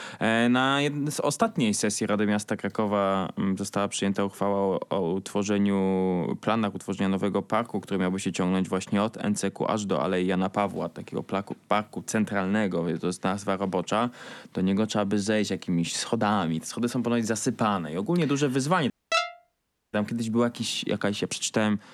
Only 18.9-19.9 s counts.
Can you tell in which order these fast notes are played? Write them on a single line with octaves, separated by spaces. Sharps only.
E5 E6 F5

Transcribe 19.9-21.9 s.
Tam kiedyś była jakiś, jakaś, ja przeczytałem,